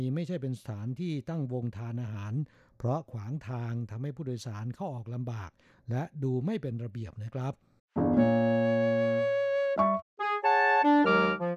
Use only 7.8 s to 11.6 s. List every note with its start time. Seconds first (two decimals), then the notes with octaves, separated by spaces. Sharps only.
7.96 G1 E2
8.17 A#2 C#5
9.78 G3 E5 C#6
10.20 G#4
10.43 G#4 C#5 F#5 A5
10.83 D4
11.05 D#2 F#3 G#3 A#4 D6 F6
11.39 F3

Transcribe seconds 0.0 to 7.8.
ไม่ใช่เป็นสถานที่ตั้งวงทานอาหารเพราะขวางทางทำให้ผู้โดยสารเข้าออกลำบากและดูไม่เป็นระเบียบนะครับ